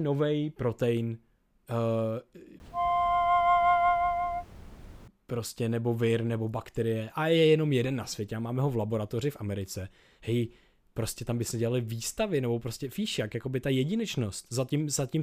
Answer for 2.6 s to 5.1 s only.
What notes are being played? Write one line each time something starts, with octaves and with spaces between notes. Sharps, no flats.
F5 C6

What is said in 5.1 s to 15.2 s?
prostě nebo vir, nebo bakterie a je jenom jeden na světě a máme ho v laboratoři v Americe. Hej, prostě tam by se dělaly výstavy, nebo prostě víš jak, jako by ta jedinečnost. Zatím, zatím